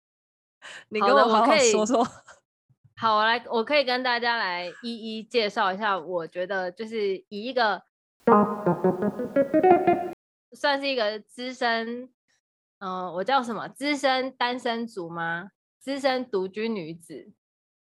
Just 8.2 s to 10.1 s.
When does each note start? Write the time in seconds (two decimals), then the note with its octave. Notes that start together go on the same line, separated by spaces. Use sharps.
8.27 A#3
8.32 G#3
8.66 F3
8.84 F#3
9.02 G#3
9.19 B3
9.36 C#4
9.54 D#4
9.63 F#4
9.71 F4
9.87 F4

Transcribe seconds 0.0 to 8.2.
你跟我好好说说。好，我来，我可以跟大家来一一介绍一下。我觉得就是以一个